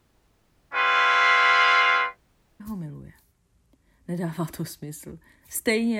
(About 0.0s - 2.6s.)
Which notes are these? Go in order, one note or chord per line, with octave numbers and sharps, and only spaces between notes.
G3 C#4 E4 B4 F5 C6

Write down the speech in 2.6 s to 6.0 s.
ho miluje. Nedává to smysl. Stejně